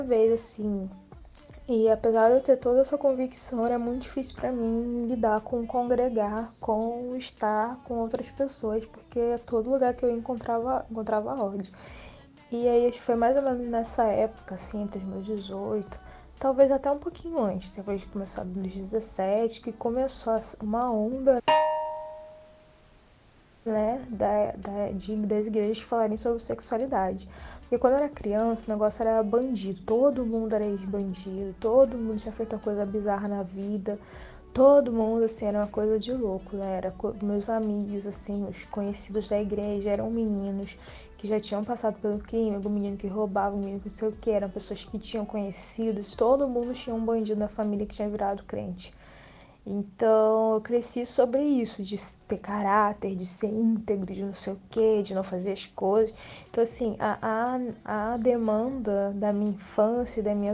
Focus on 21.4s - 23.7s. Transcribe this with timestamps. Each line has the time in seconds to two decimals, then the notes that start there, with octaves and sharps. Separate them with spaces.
21.48 D#5 G#5 A#5 B5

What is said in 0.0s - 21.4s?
vez, assim, e apesar de eu ter toda essa convicção, era muito difícil para mim lidar com congregar, com estar com outras pessoas, porque todo lugar que eu encontrava, encontrava ódio. E aí foi mais ou menos nessa época, assim, entre os meus 18, talvez até um pouquinho antes, talvez começar nos 17, que começou uma onda,